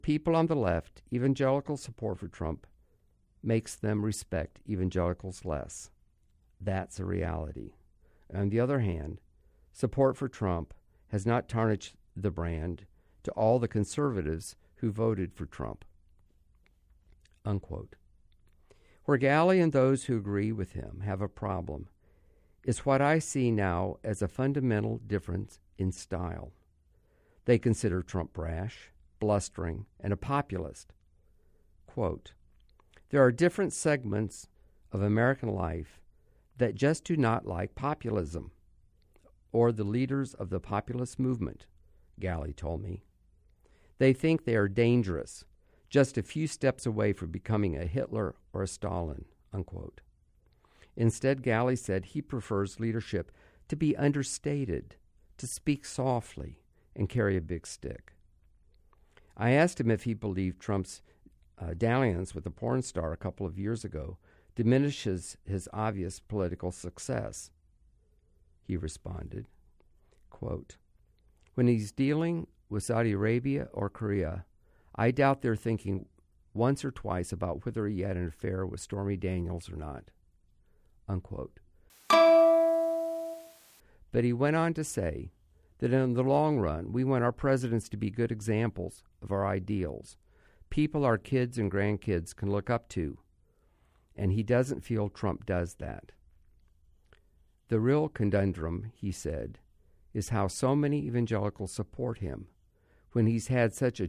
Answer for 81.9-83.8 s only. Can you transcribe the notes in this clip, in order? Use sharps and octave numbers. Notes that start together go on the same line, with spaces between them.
E4 D6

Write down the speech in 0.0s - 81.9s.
people on the left, evangelical support for Trump makes them respect evangelicals less. That's a reality. On the other hand, support for Trump has not tarnished the brand to all the conservatives who voted for Trump. Unquote. Where Galli and those who agree with him have a problem is what I see now as a fundamental difference in style. They consider Trump brash, blustering, and a populist. Quote, there are different segments of American life that just do not like populism or the leaders of the populist movement, Galli told me. They think they are dangerous, just a few steps away from becoming a Hitler or a Stalin. Unquote. Instead, Galli said he prefers leadership to be understated, to speak softly, and carry a big stick. I asked him if he believed Trump's uh, dalliance with a porn star a couple of years ago diminishes his obvious political success. He responded, quote, When he's dealing with Saudi Arabia or Korea, I doubt they're thinking once or twice about whether he had an affair with Stormy Daniels or not. Unquote.